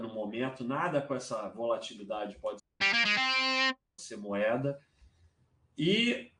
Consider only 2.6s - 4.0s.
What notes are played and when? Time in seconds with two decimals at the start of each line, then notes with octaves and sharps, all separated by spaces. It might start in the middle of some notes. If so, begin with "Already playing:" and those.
2.81 G3
2.93 A#3
3.05 G#3
3.17 C4